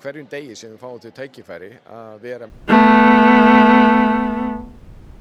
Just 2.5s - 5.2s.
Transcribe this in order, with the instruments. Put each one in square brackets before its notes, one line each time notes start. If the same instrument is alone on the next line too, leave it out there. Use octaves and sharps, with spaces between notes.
[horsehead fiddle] A3 B3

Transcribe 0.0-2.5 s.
hverjum degi sem við fáum til tækifæri að vera